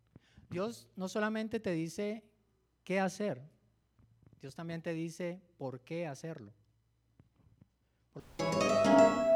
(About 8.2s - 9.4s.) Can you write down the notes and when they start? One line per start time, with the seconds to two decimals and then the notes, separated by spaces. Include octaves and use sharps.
8.39 E3 C#5
8.52 C#5
8.61 D#5
8.69 E5
8.84 A#3 C#4
8.98 E5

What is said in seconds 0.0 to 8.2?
Dios no solamente te dice qué hacer, Dios también te dice por qué hacerlo. Por